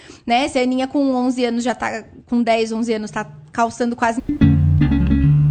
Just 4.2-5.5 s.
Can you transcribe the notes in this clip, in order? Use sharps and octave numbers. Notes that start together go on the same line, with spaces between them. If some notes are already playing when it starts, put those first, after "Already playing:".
D4
F2 D3 A3 C#4
C#2 C#3 B3 D4
A3 C#4
F3
A3 C#4
D2 D3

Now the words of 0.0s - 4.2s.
né? Se a Aninha com 11 anos já tá, com 10, 11 anos, tá calçando quase